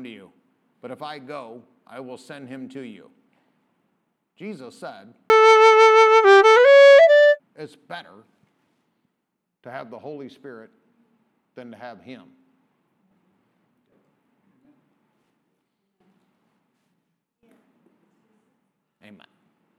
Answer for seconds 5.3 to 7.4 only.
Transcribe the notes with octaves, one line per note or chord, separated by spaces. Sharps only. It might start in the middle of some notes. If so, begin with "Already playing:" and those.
Already playing: A4
A4
G4
A4
B4
C#5
E5
D5